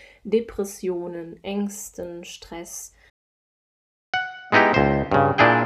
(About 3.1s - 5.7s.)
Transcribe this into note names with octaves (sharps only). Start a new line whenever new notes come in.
F#5
G#3 B3 D#4 E4 G4
C#2 C5
G2 C#3
A#2 D4 E4 G#4 G5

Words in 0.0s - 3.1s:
Depressionen, Ängsten, Stress,